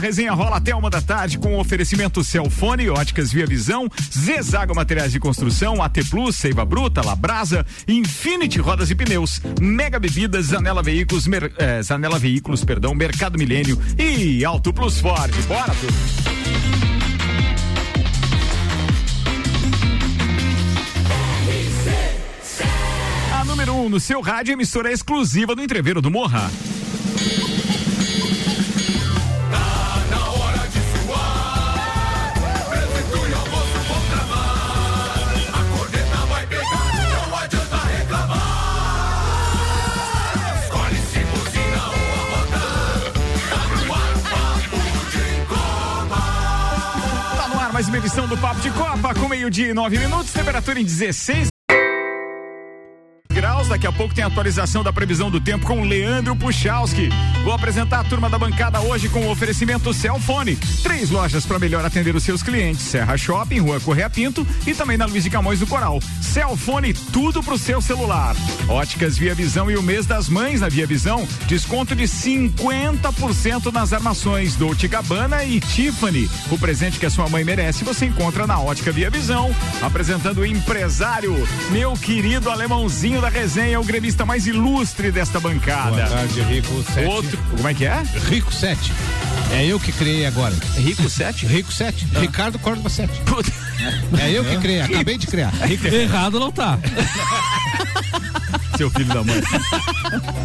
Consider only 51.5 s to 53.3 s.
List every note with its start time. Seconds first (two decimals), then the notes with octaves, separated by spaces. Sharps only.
51.70 E3 C4 G4 C5 A#6 B6 C#7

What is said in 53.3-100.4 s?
graus. Daqui a pouco tem atualização da previsão do tempo com Leandro Puchalski. Vou apresentar a turma da bancada hoje com o oferecimento Celfone. Três lojas para melhor atender os seus clientes: Serra Shopping, Rua Correia Pinto e também na Luiz de Camões do Coral. Celfone, tudo pro seu celular. Óticas Via Visão e o mês das mães na Via Visão, desconto de 50% nas armações Dolce Gabbana e Tiffany. O presente que a sua mãe merece você encontra na Ótica Via Visão apresentando o empresário, meu querido alemãozinho da resenha, o gremista mais ilustre desta bancada. Boa tarde, Rico 7. Outro, como é que é? Rico 7. É eu que criei agora. Rico 7? Rico 7. Ah. Ricardo Córdoba 7. É eu que criei, acabei de criar. Errado não tá. Seu filho da mãe.